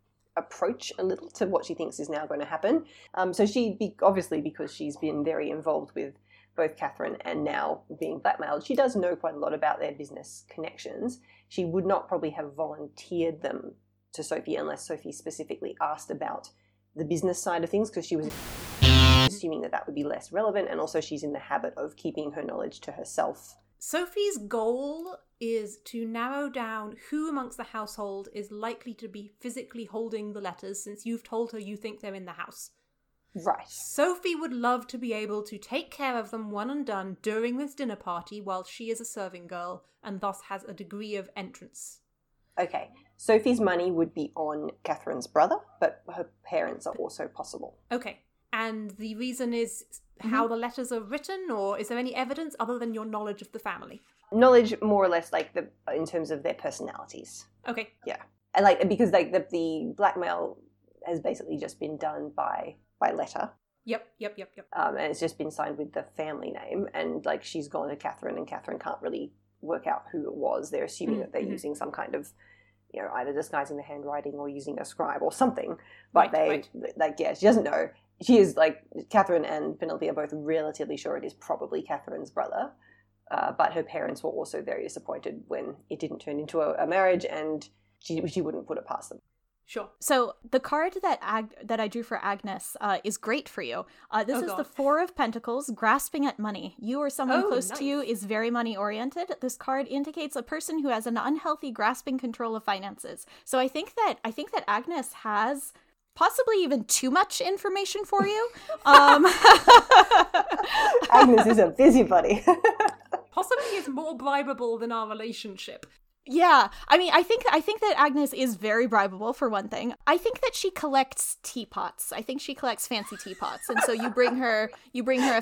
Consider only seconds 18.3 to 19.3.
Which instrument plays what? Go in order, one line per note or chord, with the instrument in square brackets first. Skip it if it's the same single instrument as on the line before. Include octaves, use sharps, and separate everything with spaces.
[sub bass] E2 [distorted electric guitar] C3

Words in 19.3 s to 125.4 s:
assuming that that would be less relevant, and also she's in the habit of keeping her knowledge to herself. Sophie's goal is to narrow down who amongst the household is likely to be physically holding the letters since you've told her you think they're in the house. Right. Sophie would love to be able to take care of them one and done during this dinner party while she is a serving girl and thus has a degree of entrance. Okay. Sophie's money would be on Catherine's brother, but her parents are also possible. Okay. And the reason is mm-hmm. how the letters are written, or is there any evidence other than your knowledge of the family? Knowledge, more or less, like the in terms of their personalities. Okay. Yeah, and like because like the, the blackmail has basically just been done by by letter Yep, yep, yep, yep. um, and it's just been signed with the family name and like she's gone to catherine and catherine can't really work out who it was they're assuming Mm, that they're mhm. using some kind of you know either disguising the handwriting or using a scribe or something but Right, they right. like yeah she doesn't know she is like catherine and penelope are both relatively sure it is probably catherine's brother uh, but her parents were also very disappointed when it didn't turn into a, a marriage and she, she wouldn't put it past them Sure. So the card that Ag- that I drew for Agnes uh, is great for you. Uh, this Oh, is God. the Four of Pentacles, grasping at money. You or someone Oh, close to you is very money oriented. This card indicates a person who has an unhealthy grasping control of finances. So I think that I think that Agnes has possibly even too much information for you. Um, Agnes is a busybody. Possibly is more bribable than our relationship. Yeah, I mean, I think I think that Agnes is very bribable for one thing. I think that she collects teapots. I think she collects fancy teapots, and so you bring her you bring her a